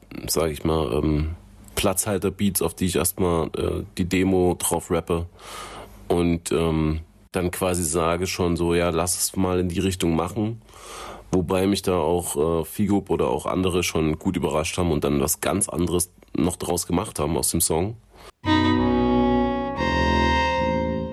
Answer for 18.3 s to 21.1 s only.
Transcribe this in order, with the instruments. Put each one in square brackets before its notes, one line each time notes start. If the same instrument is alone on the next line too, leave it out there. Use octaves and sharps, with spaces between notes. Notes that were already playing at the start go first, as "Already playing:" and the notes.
[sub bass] F#2 [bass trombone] B2 [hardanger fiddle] D#4 B5
[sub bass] A#1 [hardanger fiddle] C#4
[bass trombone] F1 [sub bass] D2 [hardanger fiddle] C5 A#5
[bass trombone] A1 [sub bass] D#2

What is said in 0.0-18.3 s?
sag ich mal, ähm, Platzhalter-Beats, auf die ich erstmal äh, die Demo drauf rappe und ähm, dann quasi sage schon so, ja, lass es mal in die Richtung machen. Wobei mich da auch äh, Figo oder auch andere schon gut überrascht haben und dann was ganz anderes noch draus gemacht haben aus dem Song.